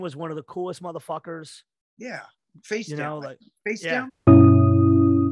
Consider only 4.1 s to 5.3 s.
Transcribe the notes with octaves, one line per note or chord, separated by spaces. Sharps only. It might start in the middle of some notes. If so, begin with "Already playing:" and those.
G2 B2 C#4 E4 D#6